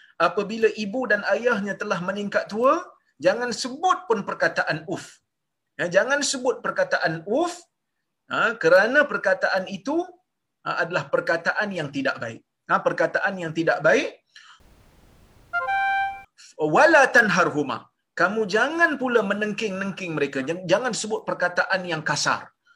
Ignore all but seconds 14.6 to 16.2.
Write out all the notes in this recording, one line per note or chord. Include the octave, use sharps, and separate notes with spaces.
F5
C5
G5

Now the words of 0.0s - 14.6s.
apabila ibu dan ayahnya telah meningkat tua jangan sebut pun perkataan uf ya, jangan sebut perkataan uf ha, kerana perkataan itu ha, adalah perkataan yang tidak baik. Ha, perkataan yang tidak baik